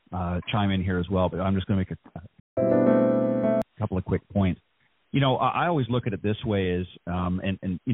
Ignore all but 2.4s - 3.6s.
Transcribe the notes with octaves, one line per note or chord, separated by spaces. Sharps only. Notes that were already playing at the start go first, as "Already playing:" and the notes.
B2 G3 C4 E4
B3 D4
A3 C4
A3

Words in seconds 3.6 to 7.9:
couple of quick points. You know, I, I always look at it this way: is um, and and you